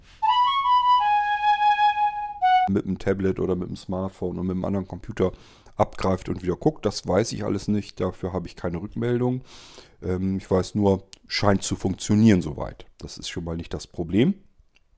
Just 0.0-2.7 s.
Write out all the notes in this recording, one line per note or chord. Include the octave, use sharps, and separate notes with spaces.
A5
B5
C#6
B5
B5
G#5
F#5